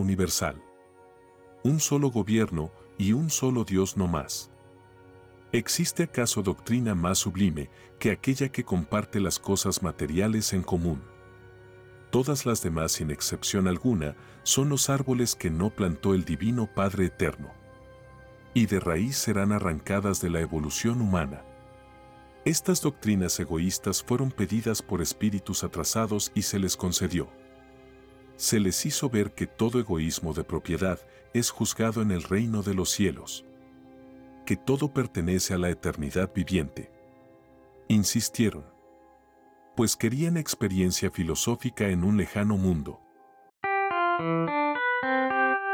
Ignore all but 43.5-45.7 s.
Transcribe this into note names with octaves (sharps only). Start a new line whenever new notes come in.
G4
F4
E3
D4
B4
C4
G4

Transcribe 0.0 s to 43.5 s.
universal. Un solo gobierno y un solo Dios no más. ¿Existe acaso doctrina más sublime que aquella que comparte las cosas materiales en común? Todas las demás, sin excepción alguna, son los árboles que no plantó el Divino Padre Eterno y de raíz serán arrancadas de la evolución humana. Estas doctrinas egoístas fueron pedidas por espíritus atrasados y se les concedió. Se les hizo ver que todo egoísmo de propiedad es juzgado en el reino de los cielos, que todo pertenece a la eternidad viviente. Insistieron, pues querían experiencia filosófica en un lejano mundo,